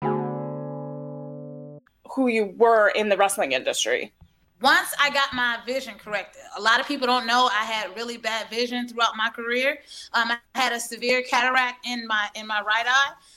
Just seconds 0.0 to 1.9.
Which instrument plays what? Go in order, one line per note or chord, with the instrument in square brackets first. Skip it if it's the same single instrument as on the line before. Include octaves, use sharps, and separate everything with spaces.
[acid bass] D3 [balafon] A3 F#4 G#4 [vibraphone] B3 C5 [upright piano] G#5 B5